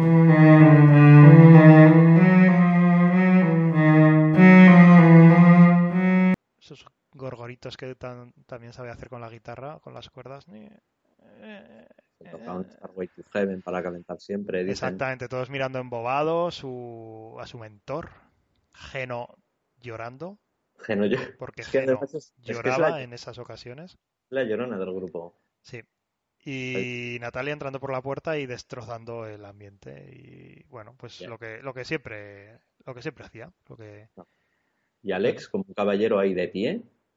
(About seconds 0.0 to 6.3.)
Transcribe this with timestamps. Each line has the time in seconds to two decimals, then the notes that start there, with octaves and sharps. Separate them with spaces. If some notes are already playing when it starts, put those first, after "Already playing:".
Already playing: E3
0.29 D#3
0.60 D3
0.91 D3
1.23 E3
1.54 D#3
1.85 E3
2.16 F#3
2.47 F3
3.10 F#3
3.42 E3
3.72 D#3
4.36 F#3
4.67 F3
4.98 E3
5.29 F3
5.92 F#3